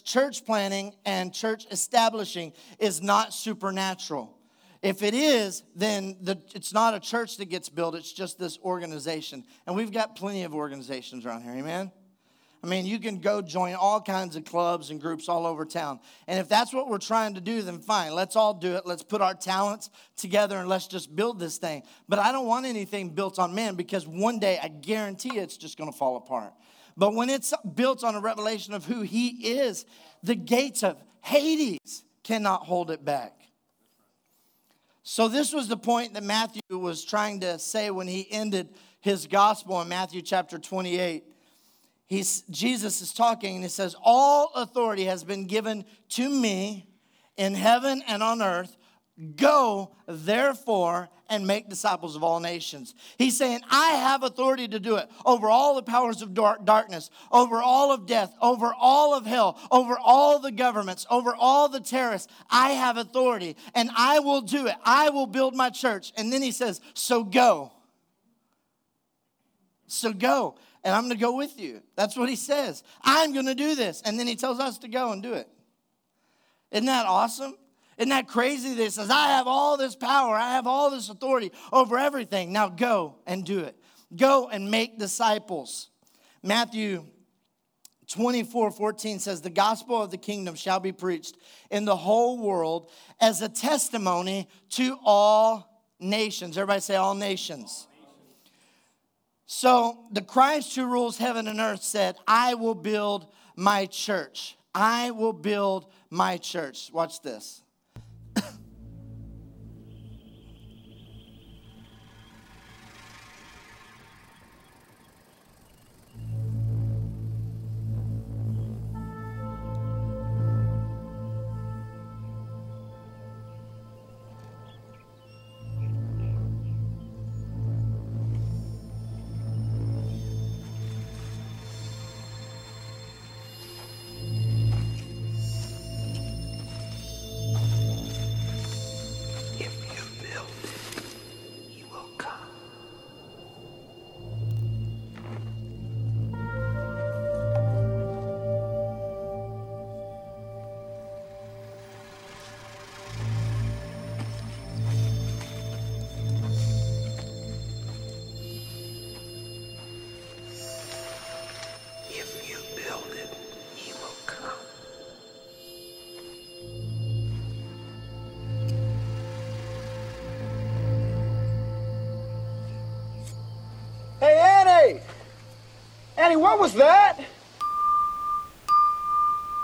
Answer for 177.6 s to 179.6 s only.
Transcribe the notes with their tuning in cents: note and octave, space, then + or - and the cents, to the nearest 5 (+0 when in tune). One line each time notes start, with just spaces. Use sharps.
D6 +30
D6 +35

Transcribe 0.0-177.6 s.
Church planting and church establishing is not supernatural. If it is, then the, it's not a church that gets built, it's just this organization. And we've got plenty of organizations around here, amen? I mean, you can go join all kinds of clubs and groups all over town. And if that's what we're trying to do, then fine, let's all do it. Let's put our talents together and let's just build this thing. But I don't want anything built on man because one day I guarantee it's just going to fall apart. But when it's built on a revelation of who he is, the gates of Hades cannot hold it back. So, this was the point that Matthew was trying to say when he ended his gospel in Matthew chapter 28. He's, Jesus is talking and he says, All authority has been given to me in heaven and on earth. Go, therefore, and make disciples of all nations. He's saying, I have authority to do it over all the powers of darkness, over all of death, over all of hell, over all the governments, over all the terrorists. I have authority and I will do it. I will build my church. And then he says, So go. So go. And I'm going to go with you. That's what he says. I'm going to do this. And then he tells us to go and do it. Isn't that awesome? Isn't that crazy that says, I have all this power, I have all this authority over everything. Now go and do it. Go and make disciples. Matthew 24 14 says, The gospel of the kingdom shall be preached in the whole world as a testimony to all nations. Everybody say, all nations. So the Christ who rules heaven and earth said, I will build my church. I will build my church. Watch this. Was that?